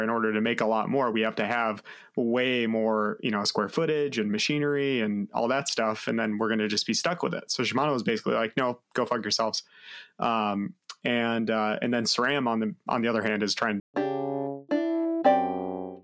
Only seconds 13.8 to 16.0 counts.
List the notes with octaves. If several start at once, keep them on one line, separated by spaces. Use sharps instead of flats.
C#3 D4 G4
D4 E4
F#2 C4 G4 D5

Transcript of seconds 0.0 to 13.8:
In order to make a lot more, we have to have way more, you know, square footage and machinery and all that stuff. And then we're going to just be stuck with it. So Shimano was basically like, no, go fuck yourselves. Um, and uh, and then SRAM on the on the other hand is trying to